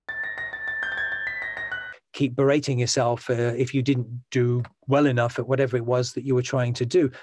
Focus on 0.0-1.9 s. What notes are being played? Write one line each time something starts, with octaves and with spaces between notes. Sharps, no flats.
A6
A#6
A#6
A6
A6
G6
A6
G#6
A6
B6
A#6
A#6
F#6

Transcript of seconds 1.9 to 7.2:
keep berating yourself uh, if you didn't do well enough at whatever it was that you were trying to do.